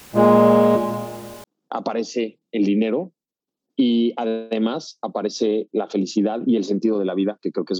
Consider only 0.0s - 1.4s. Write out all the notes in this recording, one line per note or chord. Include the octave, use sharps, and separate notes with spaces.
A#2 G#3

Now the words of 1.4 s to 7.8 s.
aparece el dinero y además aparece la felicidad y el sentido de la vida, que creo que es